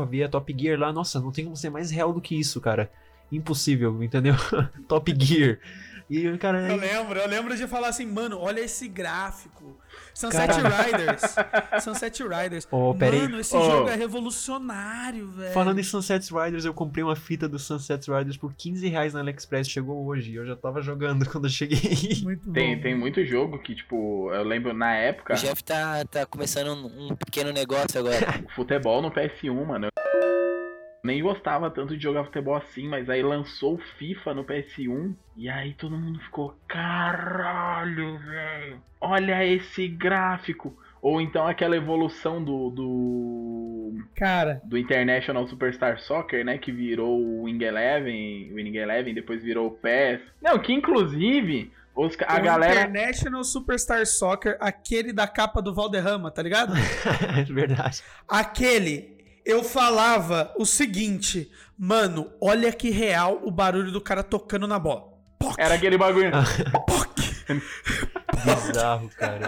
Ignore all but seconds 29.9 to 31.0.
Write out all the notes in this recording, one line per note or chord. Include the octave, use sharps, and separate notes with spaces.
D#5
C#5
F4
D#5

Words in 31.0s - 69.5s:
nem gostava tanto de jogar futebol assim, mas aí lançou o FIFA no PS1 e aí todo mundo ficou, caralho, velho. Olha esse gráfico. Ou então aquela evolução do, do Cara, do International Superstar Soccer, né, que virou o Wing Eleven, o Winning Eleven, depois virou o PES. Não, que inclusive os, a o galera International Superstar Soccer, aquele da capa do Valderrama, tá ligado? É verdade. aquele, eu falava o seguinte, mano, olha que real o barulho do cara tocando na bola. Poc, era aquele bagulho. poc. Bizarro, cara.